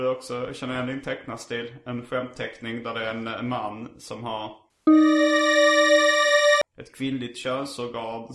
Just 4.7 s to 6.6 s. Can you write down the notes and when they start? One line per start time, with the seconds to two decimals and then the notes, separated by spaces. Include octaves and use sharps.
4.87 D#4 D5 A#6